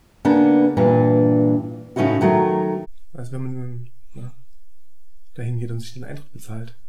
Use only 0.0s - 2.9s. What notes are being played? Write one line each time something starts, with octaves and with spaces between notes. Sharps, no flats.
C#3 A#3 B3 D4
G2 A#2 E3 D4
A2 C#3 C#4 D#4 E4 F#4
D#3 F#3 A3 A#4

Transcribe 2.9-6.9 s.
Als wenn man ja, dahin geht und sich den Eintritt bezahlt.